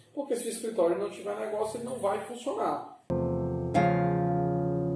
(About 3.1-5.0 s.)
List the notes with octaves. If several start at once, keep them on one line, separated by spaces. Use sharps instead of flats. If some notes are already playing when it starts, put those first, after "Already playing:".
Already playing: E2 C3 F3 A3
E2 C#3 F3 F5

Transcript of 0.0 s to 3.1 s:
Porque se o escritório não tiver negócio, ele não vai funcionar.